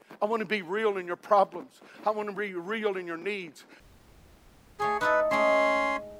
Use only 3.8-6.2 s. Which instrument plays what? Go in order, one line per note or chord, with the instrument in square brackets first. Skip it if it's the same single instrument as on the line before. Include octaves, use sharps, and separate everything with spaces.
[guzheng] A3 C#5 C6 [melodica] G#4
[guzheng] D#4 E4 A4 [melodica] B4
[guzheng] G#3 A3 [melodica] C#4 C6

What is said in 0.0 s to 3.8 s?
I want to be real in your problems. I want to be real in your needs.